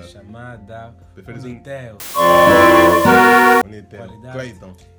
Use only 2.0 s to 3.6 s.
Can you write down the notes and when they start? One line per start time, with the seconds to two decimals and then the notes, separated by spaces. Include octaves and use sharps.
2.16 F2 D5 C6 C#6
2.47 E4 B4
3.05 B3 F#4 A#4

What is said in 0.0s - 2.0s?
Chamada. Preferes Unitel.